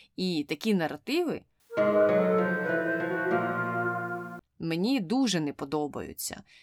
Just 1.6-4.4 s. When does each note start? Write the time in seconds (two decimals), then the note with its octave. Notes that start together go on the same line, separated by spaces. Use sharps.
1.70 A#4
1.77 G#2 G#3
1.93 B4
2.09 F#3
2.16 A4
2.38 F3 C5
2.62 B4
2.69 E3
2.85 C5
3.00 F3
3.08 F#4
3.31 A#2 A#3 F4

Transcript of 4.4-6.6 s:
мені дуже не подобаються.